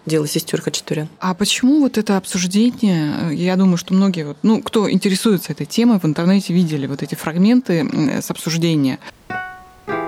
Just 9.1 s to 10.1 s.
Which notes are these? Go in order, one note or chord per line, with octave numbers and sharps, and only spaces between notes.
F#4 F#5
E3 F4 G4 G#4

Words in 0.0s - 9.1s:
дело сестер Хачатурян. А почему вот это обсуждение, я думаю, что многие, вот, ну, кто интересуется этой темой, в интернете видели вот эти фрагменты с обсуждения.